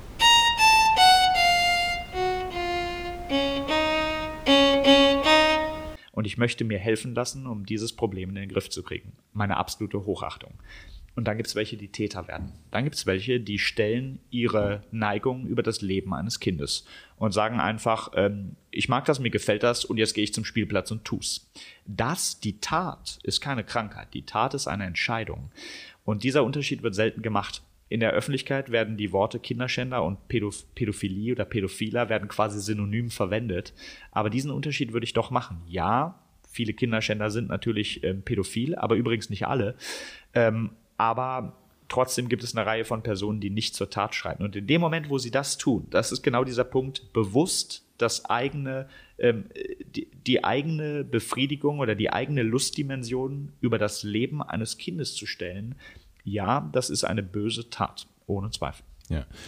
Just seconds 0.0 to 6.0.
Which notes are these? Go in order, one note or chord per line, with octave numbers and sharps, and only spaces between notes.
A#5
A5
F#5
F5
F#4
F4
C#4
D#4
C#4
C#4
D#4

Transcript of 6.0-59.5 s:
und ich möchte mir helfen lassen, um dieses Problem in den Griff zu kriegen. Meine absolute Hochachtung. Und dann gibt es welche, die Täter werden. Dann gibt es welche, die stellen ihre Neigung über das Leben eines Kindes und sagen einfach, ähm, ich mag das, mir gefällt das und jetzt gehe ich zum Spielplatz und tu's. Das, die Tat, ist keine Krankheit. Die Tat ist eine Entscheidung. Und dieser Unterschied wird selten gemacht in der Öffentlichkeit werden die Worte Kinderschänder und Pädoph Pädophilie oder Pädophiler werden quasi synonym verwendet. Aber diesen Unterschied würde ich doch machen. Ja, viele Kinderschänder sind natürlich ähm, pädophil, aber übrigens nicht alle. Ähm, aber trotzdem gibt es eine Reihe von Personen, die nicht zur Tat schreiten. Und in dem Moment, wo sie das tun, das ist genau dieser Punkt, bewusst das eigene, ähm, die, die eigene Befriedigung oder die eigene Lustdimension über das Leben eines Kindes zu stellen, ja, das ist eine böse Tat, ohne Zweifel. Ja,